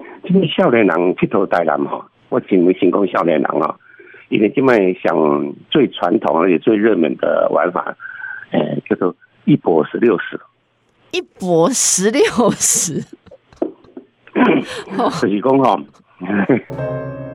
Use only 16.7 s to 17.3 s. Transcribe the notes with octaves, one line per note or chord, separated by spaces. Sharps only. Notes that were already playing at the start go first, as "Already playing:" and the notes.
Already playing: C#2 C3 E3 F#4 A4 C#5
C5 D#5